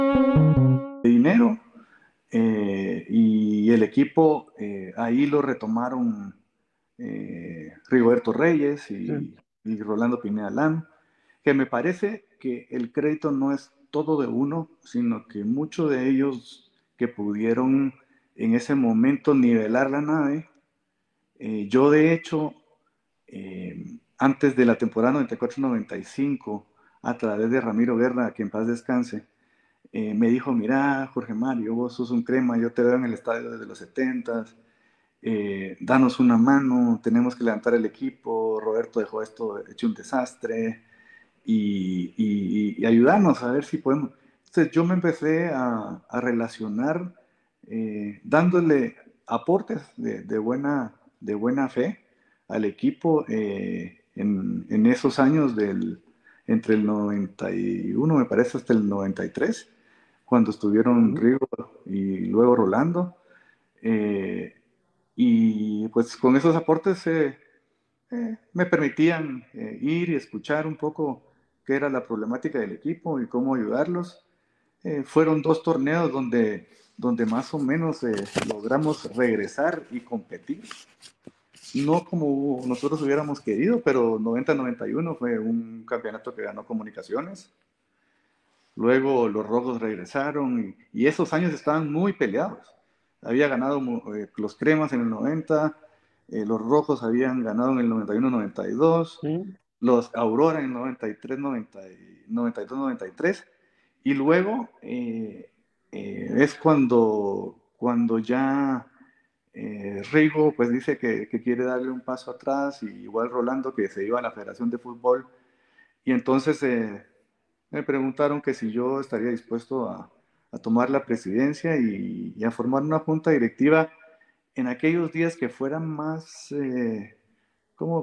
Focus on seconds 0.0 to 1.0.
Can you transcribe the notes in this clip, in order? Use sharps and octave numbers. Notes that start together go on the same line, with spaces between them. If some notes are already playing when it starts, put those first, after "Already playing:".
Already playing: C#4
C4
D#3
C3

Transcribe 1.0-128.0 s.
dinero eh, y el equipo ahí lo retomaron Rigoberto Reyes y, Rolando Pineda Lam, que me parece que el crédito no es todo de uno, sino que muchos de ellos que pudieron en ese momento nivelar la nave. yo de hecho, antes de la temporada 94-95, a través de Ramiro Guerra, que en paz descanse, eh, me dijo, mira, Jorge Mario, vos sos un crema, yo te veo en el estadio desde los 70, eh, danos una mano, tenemos que levantar el equipo, Roberto dejó esto hecho un desastre, y, ayudarnos a ver si podemos. Entonces yo me empecé a, relacionar eh, dándole aportes de, buena, de buena fe al equipo en, en, esos años del, entre el 91, me parece, hasta el 93 cuando estuvieron Rigo y luego Rolando. Eh, y pues con esos aportes eh, eh, me permitían ir y escuchar un poco qué era la problemática del equipo y cómo ayudarlos. fueron dos torneos donde, donde más o menos logramos regresar y competir. No como nosotros hubiéramos querido, pero 90-91 fue un campeonato que ganó comunicaciones. Luego los rojos regresaron y, esos años estaban muy peleados. Había ganado eh, los cremas en el 90, eh, los rojos habían ganado en el 91-92, los Aurora en el 93, 92, 93. Y luego eh, es cuando, cuando ya Rigo pues dice que, quiere darle un paso atrás y igual Rolando que se iba a la Federación de Fútbol. Y entonces me preguntaron que si yo estaría dispuesto a, tomar la presidencia y, a formar una junta directiva en aquellos días que fueran más, eh, ¿cómo